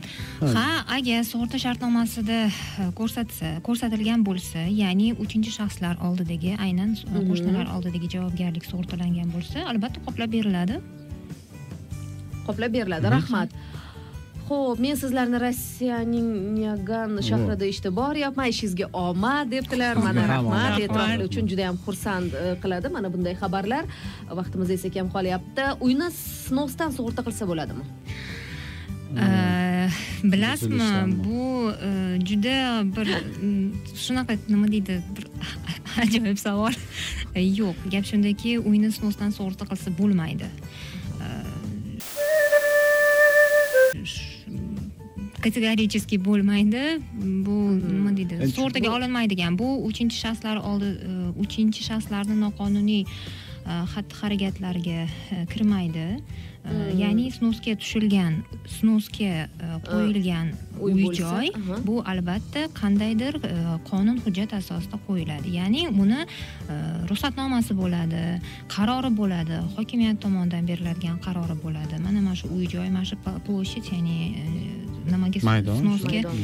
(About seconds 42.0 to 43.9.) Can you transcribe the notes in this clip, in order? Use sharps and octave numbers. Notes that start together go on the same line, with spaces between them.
D5
D#5
D5
D5
D5
C5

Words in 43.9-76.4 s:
kategorически bo'lmaydi bu nima deydi sug'urtaga olinmaydigan bu uchinchi shaxslar oldi uchinchi shaxslarni noqonuniy xatti harakatlarga e, kirmaydi. E, ya'ni snosga tushilgan snosga qo'yilgan uy joy bu albatta qandaydir qonun hujjat asosida qo'yiladi. Ya'ni buni e, ruxsatnomasi bo'ladi qarori bo'ladi hokimiyat tomonidan beriladigan qarori bo'ladi. Mana mana shu uy joy mana shu площадь ya'ni e, nimaga Maydon. snosga